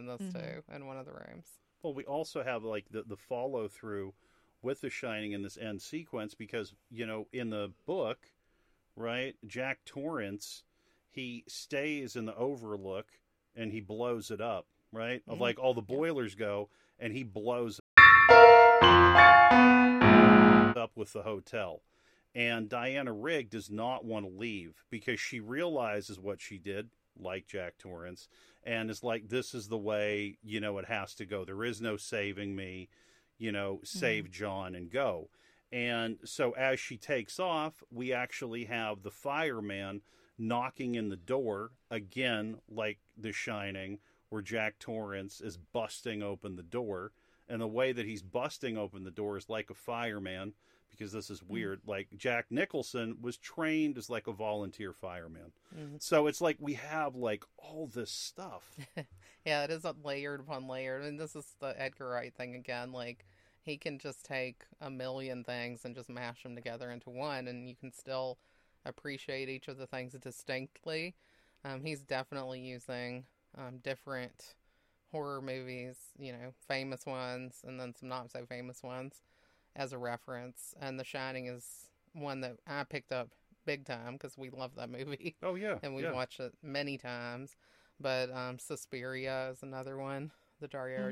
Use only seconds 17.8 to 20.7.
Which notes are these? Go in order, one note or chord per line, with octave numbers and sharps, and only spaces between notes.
C#6 E6 A6 A#6 C7 D7
A#4 E5 F5
F2 C6 F#7
F5 G#5 C#6 A6 C#7
B3
A#1 G#2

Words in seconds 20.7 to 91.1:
up with the hotel. And Diana Rigg does not want to leave because she realizes what she did, like Jack Torrance, and is like, this is the way, you know, it has to go. There is no saving me, you know, save hmm. John and go. And so as she takes off, we actually have the fireman knocking in the door again, like The Shining, where Jack Torrance is busting open the door. And the way that he's busting open the door is like a fireman, because this is weird. Like Jack Nicholson was trained as like a volunteer fireman. Mhm. So it's like we have like all this stuff. Yeah, it is a layered upon layered. And this is the Edgar Wright thing again. Like, he can just take a million things and just mash them together into one, and you can still appreciate each of the things distinctly. Um, he's definitely using um, different horror movies, you know, famous ones, and then some not so famous ones as a reference. And The Shining is one that I picked up big time because we love that movie Oh yeah, and we've yeah. watched it many times. But um, Suspiria is another one, the Dario